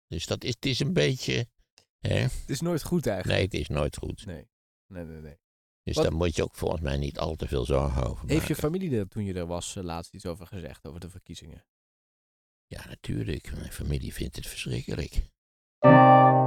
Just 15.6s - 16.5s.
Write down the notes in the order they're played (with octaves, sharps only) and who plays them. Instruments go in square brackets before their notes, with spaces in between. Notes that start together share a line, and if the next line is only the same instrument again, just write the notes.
[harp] C3 D#3 [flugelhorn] D5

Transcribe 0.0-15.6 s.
Dus dat is, het is een beetje. Hè? Het is nooit goed eigenlijk. Nee, het is nooit goed. Nee, nee, nee. nee. Dus Wat- daar moet je ook volgens mij niet al te veel zorgen over Heeft je maken. familie er toen je er was eh, laatst iets over gezegd, over de verkiezingen? Ja, natuurlijk. Mijn familie vindt het verschrikkelijk.